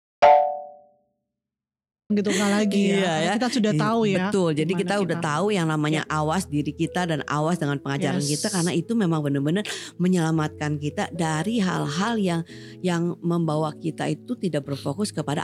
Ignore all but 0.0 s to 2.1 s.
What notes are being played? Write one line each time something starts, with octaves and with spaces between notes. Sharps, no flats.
D5 F5 F#5 A5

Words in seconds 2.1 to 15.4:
gitu nggak lagi Iya, ya. Karena ya. Kita sudah tahu ya. Betul. Jadi gimana kita udah tahu yang namanya awas diri kita dan awas dengan pengajaran Yes. kita karena itu memang benar-benar menyelamatkan kita dari hal-hal yang yang membawa kita itu tidak berfokus kepada